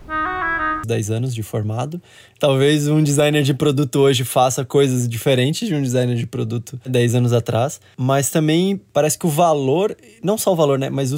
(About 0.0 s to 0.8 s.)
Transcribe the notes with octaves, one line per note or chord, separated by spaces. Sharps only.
D#4
F#4
E4
D#4